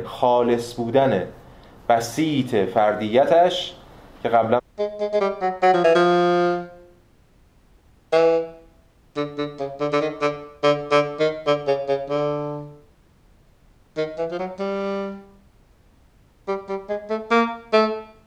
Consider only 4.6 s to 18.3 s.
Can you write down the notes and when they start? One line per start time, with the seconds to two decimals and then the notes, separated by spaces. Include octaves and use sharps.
4.79 G#3
5.00 G#3
5.13 G#3
5.21 G3
5.42 F#3
5.63 F#3
5.74 F3
5.84 E3
5.95 F3
8.13 E3
9.17 D3
9.38 D3
9.60 C#3
9.81 D3
9.93 D3
10.01 D#3
10.21 D3
10.63 D3
10.92 D3
11.19 D#3
11.47 D3
11.68 C#3
11.89 C#3
12.10 D3
13.97 D#3
14.18 E3
14.31 F3
14.39 F#3
14.59 G3
16.48 G3
16.69 G3
16.89 G#3
17.10 A3
17.31 A#3
17.73 A3